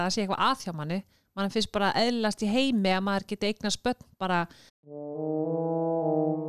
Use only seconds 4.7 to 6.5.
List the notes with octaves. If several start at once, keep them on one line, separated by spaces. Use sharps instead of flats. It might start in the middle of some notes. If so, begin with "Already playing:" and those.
D3
D#3
E3
D#3